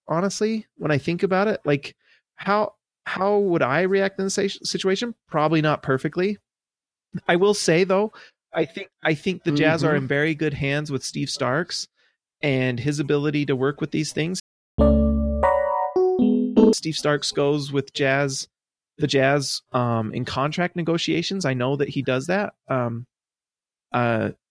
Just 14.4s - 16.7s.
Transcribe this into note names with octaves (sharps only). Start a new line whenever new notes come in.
C#2 A3 C#4 D5
C#5 D5 F#5 A#5 B5
F#4
G#3 B3
G#3 A#3 B3 D#4 A4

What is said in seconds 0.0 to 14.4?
Honestly, when I think about it, like how how would I react in this situation? Probably not perfectly. I will say though, I think I think the Jazz are Mhm. in very good hands with Steve Starks and his ability to work with these things.